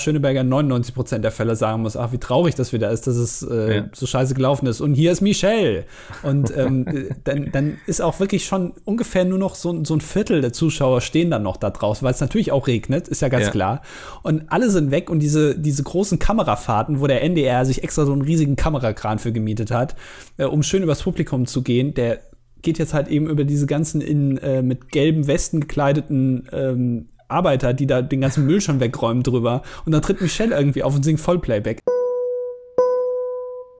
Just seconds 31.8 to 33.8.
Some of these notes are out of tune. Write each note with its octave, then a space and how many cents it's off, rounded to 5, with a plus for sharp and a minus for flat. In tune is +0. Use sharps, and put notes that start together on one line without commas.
B4 +0
B4 +20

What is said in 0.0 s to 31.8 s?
Schöneberger 99 Prozent der Fälle sagen muss, ach, wie traurig das wieder ist, dass es äh, ja. so scheiße gelaufen ist. Und hier ist Michelle. Und ähm, dann, dann ist auch wirklich schon ungefähr nur noch so, so ein Viertel der Zuschauer stehen dann noch da draußen, weil es natürlich auch regnet, ist ja ganz ja. klar. Und alle sind weg und diese, diese großen Kamerafahrten, wo der Ende NDR sich extra so einen riesigen Kamerakran für gemietet hat, äh, um schön übers Publikum zu gehen, der geht jetzt halt eben über diese ganzen in äh, mit gelben Westen gekleideten ähm, Arbeiter, die da den ganzen Müll schon wegräumen drüber. Und dann tritt Michelle irgendwie auf und singt Vollplayback.